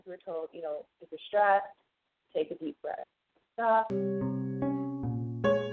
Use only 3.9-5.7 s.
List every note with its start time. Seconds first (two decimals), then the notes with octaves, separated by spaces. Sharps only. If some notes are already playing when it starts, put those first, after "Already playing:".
Already playing: C3 G3 C#5
4.21 C3
4.62 C#4
5.03 A#2
5.44 G#3 C#5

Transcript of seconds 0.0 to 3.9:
we're told, you know, if you're stressed, take a deep breath. Stop